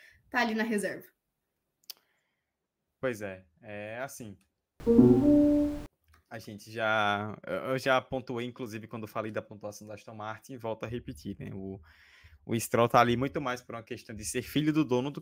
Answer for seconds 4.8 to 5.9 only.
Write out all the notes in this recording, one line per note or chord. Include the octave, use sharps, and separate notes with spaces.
A#3
B2
C4
D4